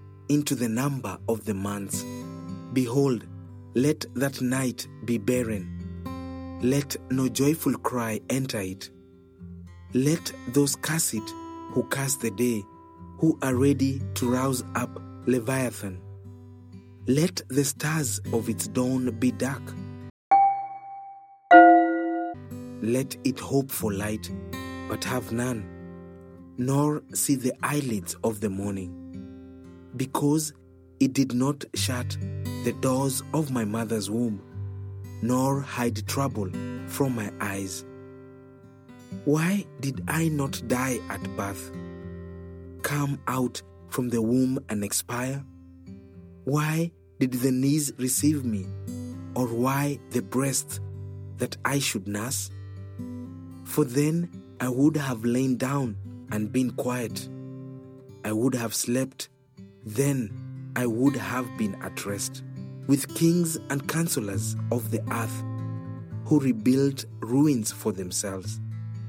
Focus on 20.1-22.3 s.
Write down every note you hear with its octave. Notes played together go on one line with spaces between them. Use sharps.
G5
E4 C5 F5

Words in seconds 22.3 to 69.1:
Let it hope for light, but have none, nor see the eyelids of the morning. Because it did not shut the doors of my mother's womb, nor hide trouble from my eyes. Why did I not die at birth? Come out from the womb and expire? Why did the knees receive me, or why the breast that I should nurse? For then I would have lain down and been quiet. I would have slept, then I would have been at rest with kings and counselors of the earth, who rebuilt ruins for themselves,